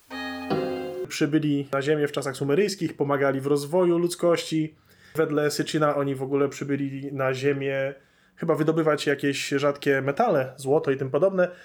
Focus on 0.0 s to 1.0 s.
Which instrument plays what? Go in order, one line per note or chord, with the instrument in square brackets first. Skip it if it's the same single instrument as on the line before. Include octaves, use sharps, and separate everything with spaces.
[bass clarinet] F2 [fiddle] D#5 G#5
[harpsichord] G2 D#3 [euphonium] F#4 [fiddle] C5 F5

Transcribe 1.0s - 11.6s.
przybyli na Ziemię w czasach sumeryjskich, pomagali w rozwoju ludzkości. Wedle Syczyna oni w ogóle przybyli na Ziemię chyba wydobywać jakieś rzadkie metale, złoto i tym podobne,